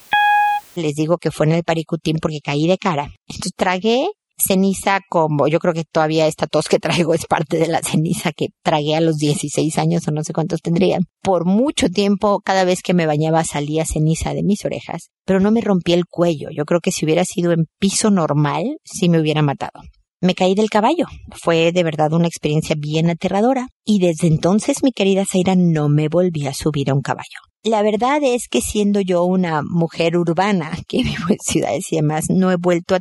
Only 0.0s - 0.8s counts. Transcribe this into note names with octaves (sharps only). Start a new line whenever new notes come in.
G#5